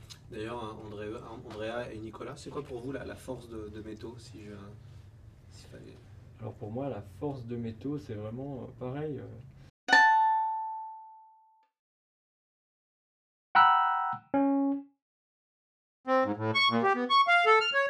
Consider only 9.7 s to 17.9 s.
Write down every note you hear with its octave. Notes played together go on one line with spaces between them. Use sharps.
F#5 A5
F#5 G5 A#5 B5 E6 F#6
C#4
C4
G#2
A2
C#6
A#2
G4
B3
C#6
F5
A4
F6
C#5